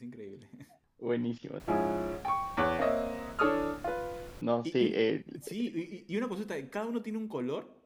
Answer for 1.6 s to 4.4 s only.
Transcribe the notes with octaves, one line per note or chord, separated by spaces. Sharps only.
G#2 F3 C#4 E4 G#4
G5 C#6
E2 C#5 D6 F#6
A#3 C4 C#5 D#5 E5
E3 D4 A4 C#5 D#6 F6
F4 B4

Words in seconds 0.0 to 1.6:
increíble. Buenísimo,